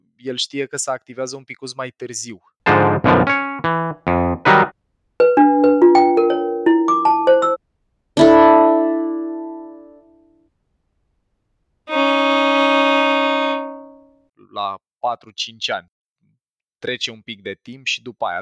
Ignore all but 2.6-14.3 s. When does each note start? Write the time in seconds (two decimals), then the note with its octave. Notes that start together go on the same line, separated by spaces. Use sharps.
2.66 G#2 D3 F3 G#3 C5 A5
3.04 B1 F#2 B2 D3 F3
3.27 C#4 C#5
3.64 E3
4.07 F2
4.45 D#3 F#3 G3 D#4 B4
5.20 B4
5.37 D4
5.64 B4
5.82 F4
5.95 G5
6.17 A#4
6.30 C#5
6.66 E4
6.88 D6
7.05 A5
7.27 C5
7.42 E6
8.17 D4 E4 A4
11.89 C#4 D#4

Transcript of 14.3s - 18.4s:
la 4-5 ani. Trece un pic de timp și după aia.